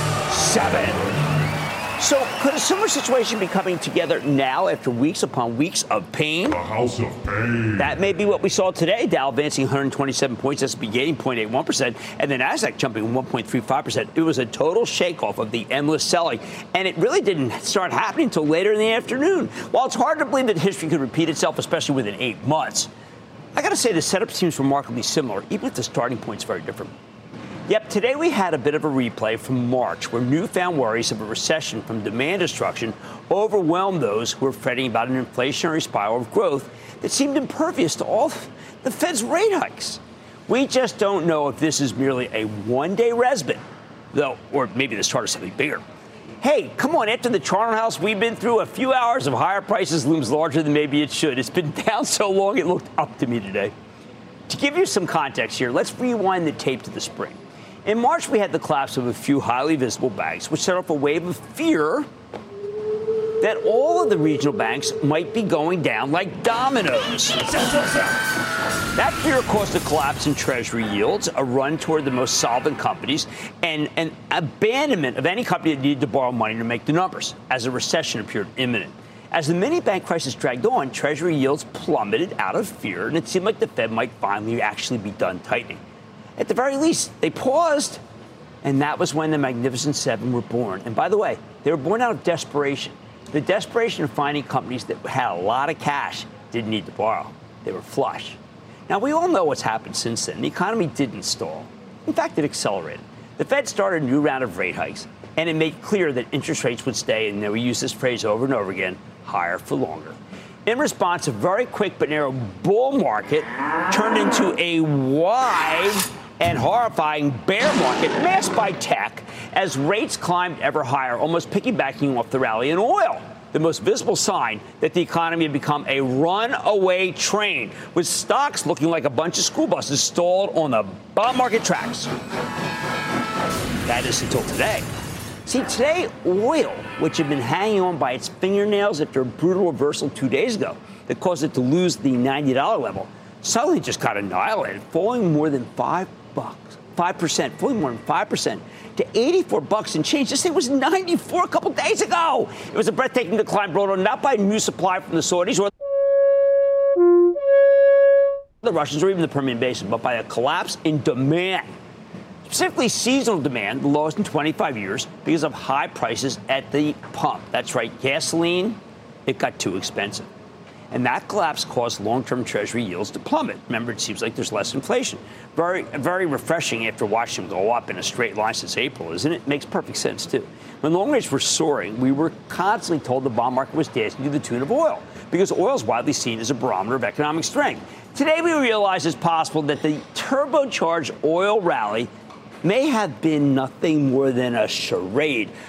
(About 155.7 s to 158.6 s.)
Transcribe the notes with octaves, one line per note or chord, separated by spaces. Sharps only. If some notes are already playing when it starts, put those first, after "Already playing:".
C#5
F4
C#5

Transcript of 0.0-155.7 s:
seven. So, could a similar situation be coming together now after weeks upon weeks of pain? The house of pain. That may be what we saw today. Dow advancing 127 points, S&P gaining 0.81%, and then Nasdaq jumping 1.35%. It was a total shakeoff of the endless selling, and it really didn't start happening until later in the afternoon. While it's hard to believe that history could repeat itself, especially within eight months, I got to say the setup seems remarkably similar, even if the starting point's very different. Yep, today we had a bit of a replay from March where newfound worries of a recession from demand destruction overwhelmed those who were fretting about an inflationary spiral of growth that seemed impervious to all the Fed's rate hikes. We just don't know if this is merely a one day respite, though, or maybe the start of something bigger. Hey, come on, after the charnel house we've been through, a few hours of higher prices looms larger than maybe it should. It's been down so long it looked up to me today. To give you some context here, let's rewind the tape to the spring. In March, we had the collapse of a few highly visible banks, which set off a wave of fear that all of the regional banks might be going down like dominoes. That fear caused a collapse in Treasury yields, a run toward the most solvent companies, and an abandonment of any company that needed to borrow money to make the numbers, as a recession appeared imminent. As the mini bank crisis dragged on, Treasury yields plummeted out of fear, and it seemed like the Fed might finally actually be done tightening. At the very least, they paused. And that was when the Magnificent Seven were born. And by the way, they were born out of desperation. The desperation of finding companies that had a lot of cash didn't need to borrow. They were flush. Now, we all know what's happened since then. The economy didn't stall. In fact, it accelerated. The Fed started a new round of rate hikes, and it made clear that interest rates would stay, and we use this phrase over and over again, higher for longer. In response, a very quick but narrow bull market turned into a wide and horrifying bear market masked by tech as rates climbed ever higher, almost piggybacking off the rally in oil. The most visible sign that the economy had become a runaway train, with stocks looking like a bunch of school buses stalled on the bond market tracks. That is until today. See, today, oil, which had been hanging on by its fingernails after a brutal reversal two days ago that caused it to lose the $90 level, suddenly just got annihilated, falling more than 5 bucks, 5%, fully more than 5% to 84 bucks and change. This thing was 94 a couple days ago. It was a breathtaking decline brought on not by new supply from the Saudis or